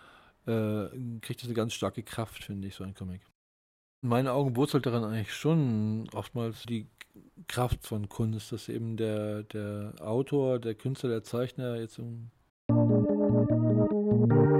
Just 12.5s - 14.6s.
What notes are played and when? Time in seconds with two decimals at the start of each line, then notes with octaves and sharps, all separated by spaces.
12.69 A#2 D4
12.89 G#3
13.09 G#3
13.29 A#2
13.50 A#2 D#4
13.70 G#3
13.91 G#3
14.11 A#2
14.30 D3 G4 A#4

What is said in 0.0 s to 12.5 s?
äh, kriegt das eine ganz starke Kraft, finde ich, so ein Comic. In meinen Augen wurzelt daran eigentlich schon oftmals die Kraft von Kunst, dass eben der, der Autor, der Künstler, der Zeichner jetzt im